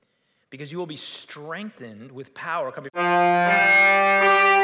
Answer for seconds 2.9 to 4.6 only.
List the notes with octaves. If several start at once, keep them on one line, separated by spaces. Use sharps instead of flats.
F3
G3
G4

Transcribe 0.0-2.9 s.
Because you will be strengthened with power coming